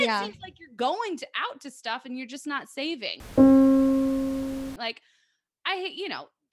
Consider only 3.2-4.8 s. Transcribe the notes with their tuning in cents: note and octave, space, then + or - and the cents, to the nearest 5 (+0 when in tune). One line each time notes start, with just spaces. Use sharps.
C4 +45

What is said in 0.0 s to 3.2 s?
it seems like you're going to out to stuff and you're just not saving.